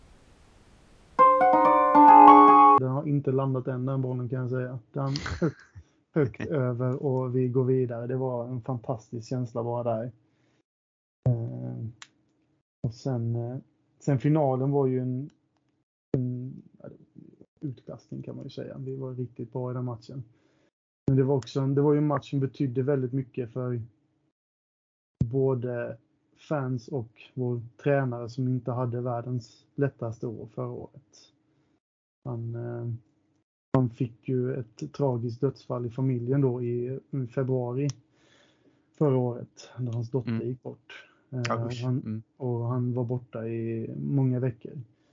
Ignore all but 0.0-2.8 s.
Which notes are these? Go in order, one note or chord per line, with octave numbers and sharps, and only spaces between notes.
C5
F#5
D#4
D5
D4
G#4
C#6
G#4